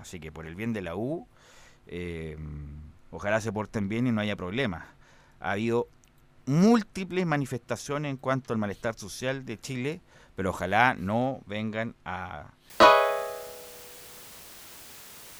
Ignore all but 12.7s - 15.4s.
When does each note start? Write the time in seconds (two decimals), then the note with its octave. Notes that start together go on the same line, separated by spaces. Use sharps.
12.80 G#4 B4 C#5 D#5 E5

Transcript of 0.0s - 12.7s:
Así que por el bien de la U, eh, ojalá se porten bien y no haya problemas. Ha habido múltiples manifestaciones en cuanto al malestar social de Chile, pero ojalá no vengan a,